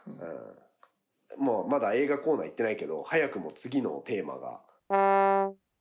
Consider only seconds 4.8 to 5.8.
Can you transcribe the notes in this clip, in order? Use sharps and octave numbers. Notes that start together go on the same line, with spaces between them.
G3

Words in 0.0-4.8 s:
うん。もうまだ映画コーナー行ってないけど、早くも次のテーマが、